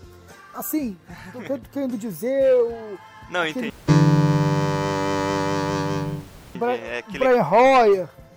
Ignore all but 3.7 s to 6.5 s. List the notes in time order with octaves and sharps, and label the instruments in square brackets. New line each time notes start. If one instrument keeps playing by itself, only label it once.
[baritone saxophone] G2 [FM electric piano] D3 E3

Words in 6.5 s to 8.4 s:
Bra- É aquele. Brian Hoyer,